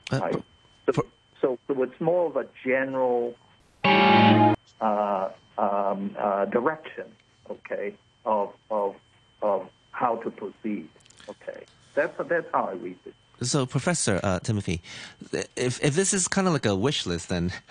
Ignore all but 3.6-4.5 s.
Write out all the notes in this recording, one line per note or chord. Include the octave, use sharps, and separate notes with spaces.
A2 G3 D#4 F4 G4 C#5 G#5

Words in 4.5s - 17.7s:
uh, um, uh, direction, okay, of, of, of how to proceed. Okay, that's, that's how I read it. So, Professor uh, Timothy, if if this is kind of like a wish list, then